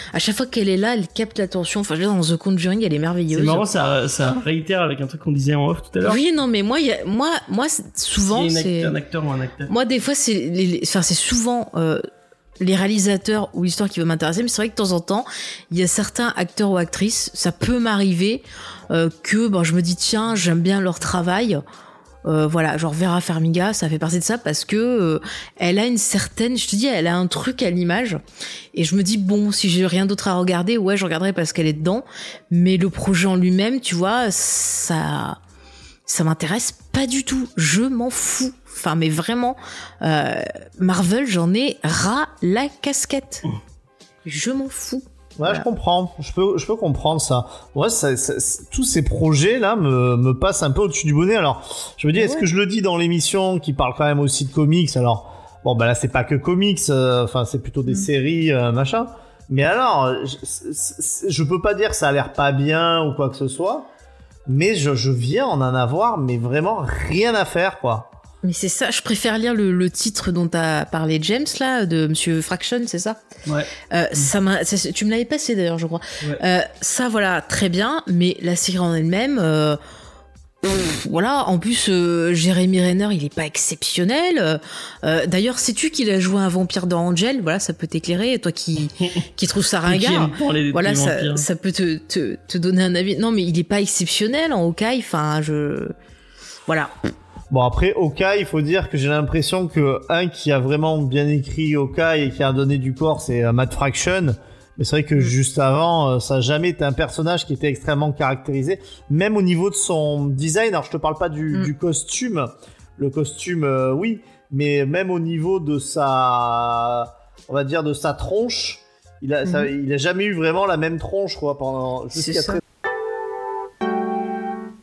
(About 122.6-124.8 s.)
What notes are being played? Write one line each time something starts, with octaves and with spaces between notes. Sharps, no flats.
G4 A4 B4 A6
G3 A3 F#4 G5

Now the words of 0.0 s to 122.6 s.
À chaque fois qu'elle est là, elle capte l'attention. Enfin, je veux dire, dans The Conjuring, elle est merveilleuse. C'est marrant, ça, ça réitère avec un truc qu'on disait en off tout à l'heure. Oui, non, mais moi, y a- moi, moi, souvent, a c'est. un acteur ou un acteur. Moi, des fois, c'est les, les- enfin, c'est souvent euh, les réalisateurs ou l'histoire qui va m'intéresser, mais c'est vrai que de temps en temps, il y a certains acteurs ou actrices, ça peut m'arriver euh, que ben, je me dis, tiens, j'aime bien leur travail. Euh, voilà, genre Vera Farmiga, ça fait partie de ça parce que euh, elle a une certaine, je te dis, elle a un truc à l'image. Et je me dis, bon, si j'ai rien d'autre à regarder, ouais, je regarderai parce qu'elle est dedans. Mais le projet en lui-même, tu vois, ça, ça m'intéresse pas du tout. Je m'en fous. Enfin, mais vraiment, euh, Marvel, j'en ai ras la casquette. Je m'en fous. Ouais, Voilà. je comprends. Je peux, je peux comprendre ça. Ouais, ça, ça- ça- tous ces projets-là me, me passent un peu au-dessus du bonnet. Alors, je me dis, est-ce que je le dis dans l'émission qui parle quand même aussi de comics? Alors, bon, bah là, c'est pas que comics. euh, Enfin, c'est plutôt des Mm. séries, euh, machin. Mais alors, je peux pas dire que ça a l'air pas bien ou quoi que ce soit. Mais je, je viens en en avoir, mais vraiment rien à faire, quoi. Mais c'est ça, je préfère lire le, le titre dont t'as parlé James, là, de Monsieur Fraction, c'est ça? Ouais. Euh, ça m'a, tu me l'avais passé d'ailleurs, je crois. Ouais. Euh, ça, voilà, très bien, mais la série en elle-même, euh, voilà. En plus, euh, Jérémy Renner, il est pas exceptionnel. Euh, d'ailleurs, sais-tu qu'il a joué un vampire dans Angel? Voilà, ça peut t'éclairer, toi qui qui trouve ça ringard. Voilà, ça peut te, te te donner un avis. Non, mais il est pas exceptionnel en Hawkeye. Enfin, je, voilà. Bon après Hawkeye, il faut dire que j'ai l'impression que un qui a vraiment bien écrit Hawkeye et qui a donné du corps, c'est euh, Matt Fraction. Mais c'est vrai que juste avant, euh, ça a jamais été un personnage qui était extrêmement caractérisé, même au niveau de son design. Alors je te parle pas du, Mm. du costume, le costume, euh, oui, mais même au niveau de sa, on va dire de sa tronche, il a, ça- il a jamais eu vraiment la même tronche quoi pendant jusqu'à très